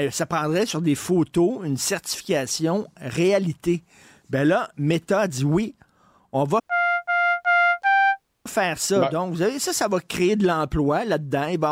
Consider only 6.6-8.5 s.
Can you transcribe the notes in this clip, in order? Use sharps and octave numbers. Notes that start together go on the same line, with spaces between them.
F5
F5
F5
G5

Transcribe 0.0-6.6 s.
ça prendrait sur des photos une certification réalité. Ben là, Meta dit oui, on va